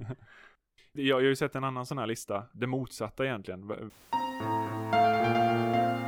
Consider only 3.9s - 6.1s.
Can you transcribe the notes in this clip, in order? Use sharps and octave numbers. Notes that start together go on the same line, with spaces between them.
C4 A#5
A2
A2
A3 F5
G5
F5
A#2 G5
F5
A#2
C4 F5